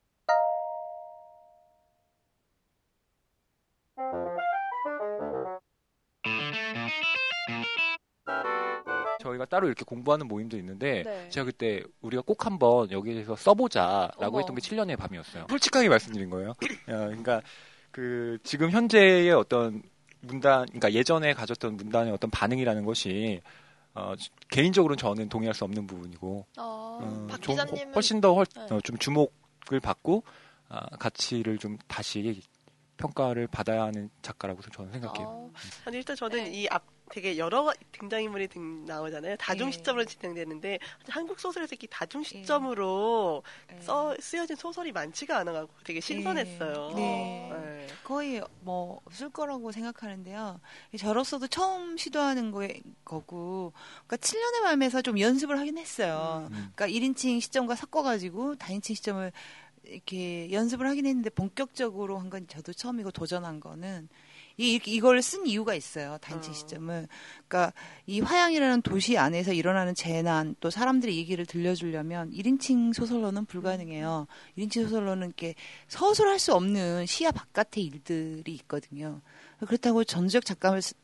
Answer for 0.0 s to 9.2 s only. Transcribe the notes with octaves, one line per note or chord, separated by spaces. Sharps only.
D#5 F5 A#5
C4
F2
F3
F5
G5
B5
D4
G#3
D2
C2
F#3
A2
D3
A3
A#2
D#4
E4
C5
F5
A#2
A#4
E4
D#2 C#4 B4 E5 G5 F6
G3 B3 C4 F#4 A4
E2 A#2 D4 C5 F#5
A4 D5 E5 D6